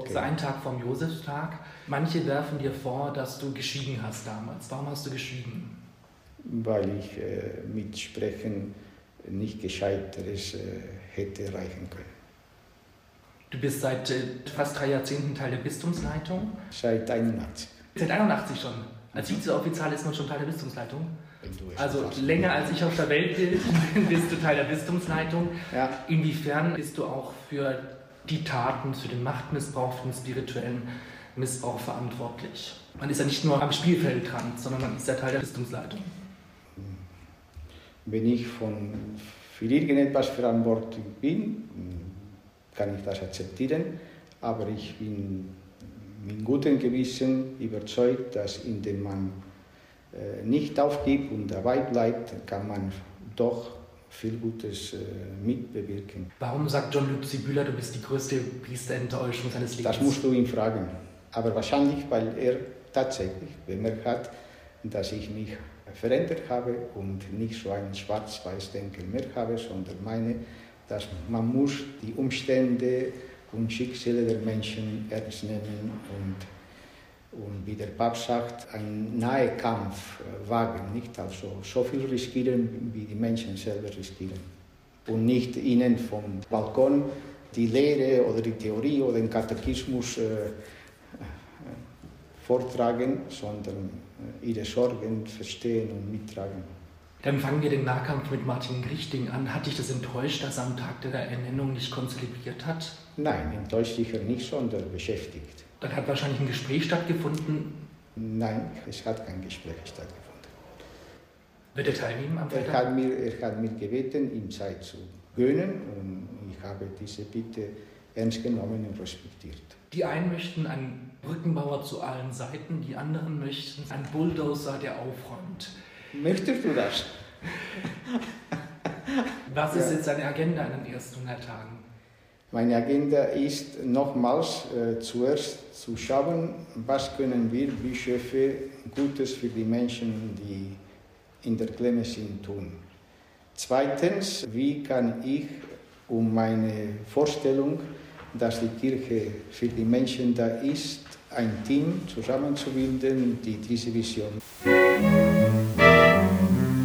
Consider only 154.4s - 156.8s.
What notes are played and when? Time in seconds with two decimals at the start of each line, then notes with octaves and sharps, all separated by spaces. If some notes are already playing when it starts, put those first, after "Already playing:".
154.65 C#4 F#4 B4
155.01 E2 G#3 C#5
155.43 A2
155.78 E2 B2 G#4 A#4 D5 E5
156.12 F#2 F#3 G3
156.52 C3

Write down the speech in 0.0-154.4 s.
Das ist ein Tag vom Josefstag. Manche werfen dir vor, dass du geschwiegen hast damals. Warum hast du geschwiegen? Weil ich äh, mit Sprechen nicht Gescheiteres äh, hätte erreichen können. Du bist seit äh, fast drei Jahrzehnten Teil der Bistumsleitung? Seit 81. Seit 81 schon? Als Vizeoffizial ist man schon Teil der Bistumsleitung? Also länger als ich auf der Welt bin, bist du Teil der Bistumsleitung. Ja. Inwiefern bist du auch für die Taten, für den Machtmissbrauch, für den spirituellen Missbrauch verantwortlich? Man ist ja nicht nur am Spielfeld dran, sondern man ist ja Teil der Bistumsleitung wenn ich von, für irgendetwas verantwortlich bin, kann ich das akzeptieren, aber ich bin mit gutem Gewissen überzeugt, dass indem man äh, nicht aufgibt und dabei bleibt, kann man doch viel Gutes äh, mitbewirken. Warum sagt John Lucy Bühler, du bist die größte Priesterenttäuschung seines Lebens? Das musst du ihn fragen. Aber wahrscheinlich, weil er tatsächlich bemerkt hat, dass ich mich verändert habe und nicht so ein Schwarz-Weiß-Denken mehr habe, sondern meine, dass man muss die Umstände und Schicksale der Menschen ernst nehmen und, und wie der Papst sagt, einen Nahekampf äh, wagen, nicht? Also so viel riskieren, wie die Menschen selber riskieren. Und nicht ihnen vom Balkon die Lehre oder die Theorie oder den Katechismus äh, vortragen, sondern äh, ihre Sorgen verstehen und mittragen. Dann fangen wir den Nahkampf mit Martin Grichting an. Hat dich das enttäuscht, dass er am Tag der Ernennung nicht konzelebriert hat? Nein, enttäuscht sicher nicht, sondern beschäftigt. Dann hat wahrscheinlich ein Gespräch stattgefunden? Nein, es hat kein Gespräch stattgefunden. Wird er teilnehmen am Freitag? Er hat mir, er hat mir gebeten, ihm Zeit zu gönnen und ich habe diese Bitte ernst genommen und respektiert. Die einen möchten einen Brückenbauer zu allen Seiten, die anderen möchten einen Bulldozer, der aufräumt. Möchtest du das? Was ist jetzt deine Agenda in den ersten 100 Tagen? Meine Agenda ist nochmals äh, zuerst zu schauen, was können wir Bischöfe Gutes für die Menschen, die in der Klemme sind, tun. Zweitens, wie kann ich um meine Vorstellung dass die Kirche für die Menschen da ist, ein Team zusammenzubilden, die diese Vision